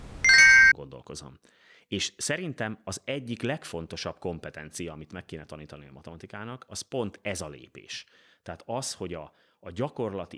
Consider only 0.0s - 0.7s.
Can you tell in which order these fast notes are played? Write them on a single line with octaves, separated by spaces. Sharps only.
C7 G6 A#6 C#7